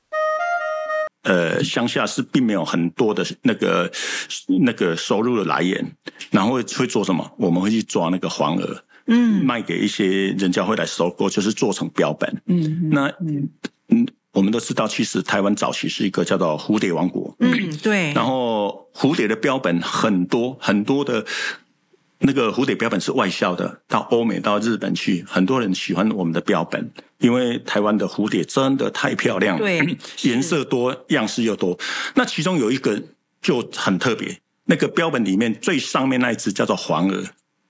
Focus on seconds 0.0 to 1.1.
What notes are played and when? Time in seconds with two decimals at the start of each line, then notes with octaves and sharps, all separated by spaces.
0.13 D#5
0.39 F5
0.60 D#5
0.88 D#5